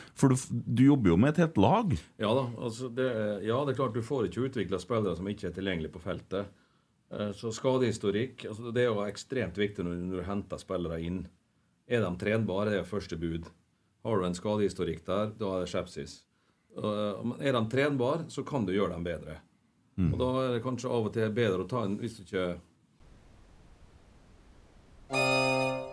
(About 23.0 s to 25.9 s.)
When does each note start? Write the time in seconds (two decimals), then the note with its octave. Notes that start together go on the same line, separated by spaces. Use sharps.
25.11 C3 D5 F5 D#6